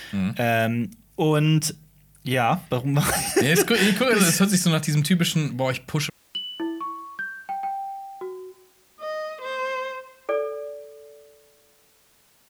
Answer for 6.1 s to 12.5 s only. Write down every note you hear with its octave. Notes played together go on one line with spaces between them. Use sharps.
F#7
E4
C#6
G6
G5
G5
F#4
D#5
C5
A4 D5